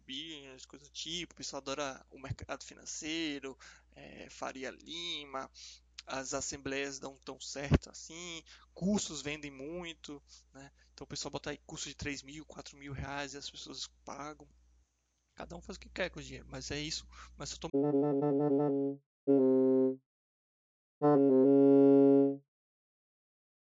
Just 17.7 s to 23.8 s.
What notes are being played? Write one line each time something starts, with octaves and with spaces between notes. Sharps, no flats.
C#3
D3
C#3
D3
C#3
D3
C#3
D3
C#3
D3
C#3
C#3
C3
D3
C#3
C3
C#3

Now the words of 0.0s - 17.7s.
business, coisa do tipo. O pessoal adora o mercado financeiro, é, Faria Lima, as assembleias dão tão certo assim, cursos vendem muito, né? Então o pessoal bota aí curso de 3 mil, 4 mil reais e as pessoas pagam. Cada um faz o que quer com o dinheiro, mas é isso. Mas eu estou